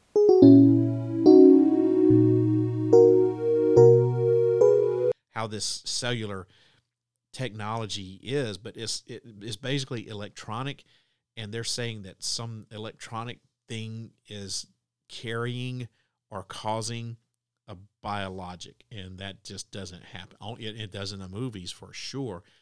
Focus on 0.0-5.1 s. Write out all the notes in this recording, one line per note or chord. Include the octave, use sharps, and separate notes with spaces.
G#4
F#4
A#2 C#4 E4
D#4 F#4
A#2
F#4 A#4
B2 F#4 A#4
G#4 B4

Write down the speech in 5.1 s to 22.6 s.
how this cellular technology is, but it's it's basically electronic, and they're saying that some electronic thing is carrying or causing a biologic, and that just doesn't happen. Oh, it, it does in the movies for sure,